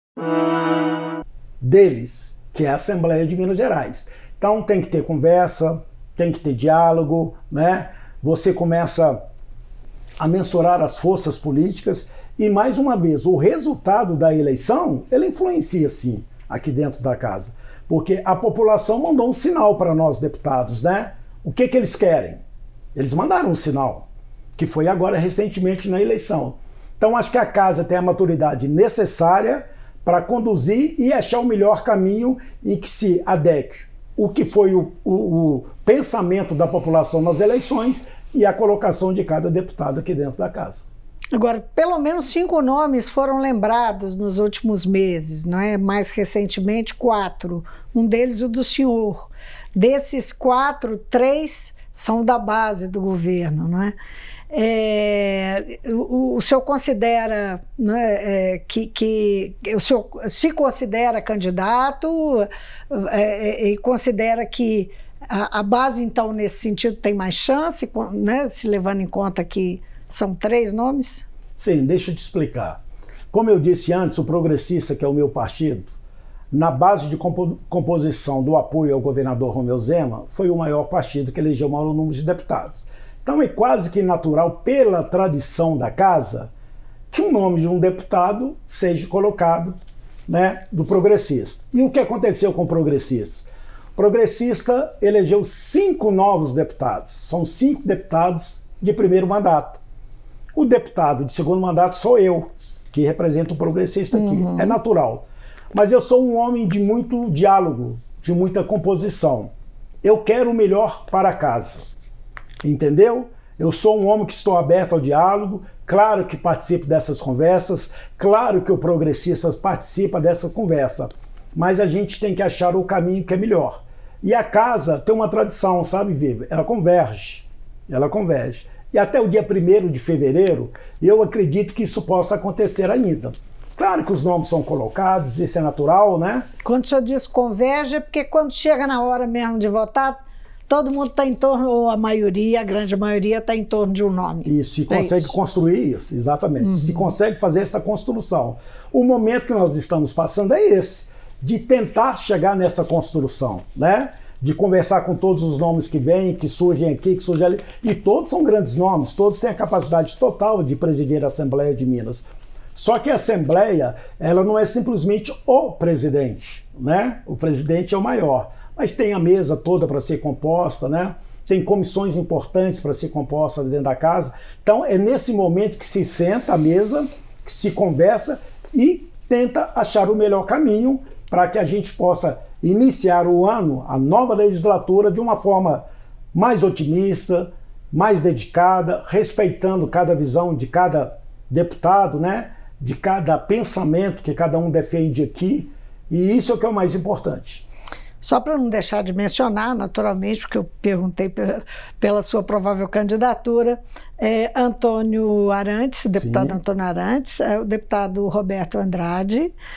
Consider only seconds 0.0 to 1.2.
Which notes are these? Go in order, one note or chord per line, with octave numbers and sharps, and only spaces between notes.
E3 D#4 E4 F#5